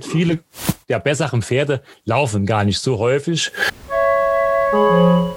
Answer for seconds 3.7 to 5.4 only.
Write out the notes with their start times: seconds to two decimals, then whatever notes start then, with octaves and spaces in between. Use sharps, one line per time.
3.91 C#5 E5
4.73 G#3 G#4 B5
4.88 F3